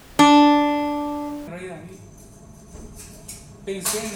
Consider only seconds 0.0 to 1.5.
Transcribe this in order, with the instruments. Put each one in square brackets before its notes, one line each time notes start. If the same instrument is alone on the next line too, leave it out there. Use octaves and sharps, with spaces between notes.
[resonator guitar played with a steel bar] D4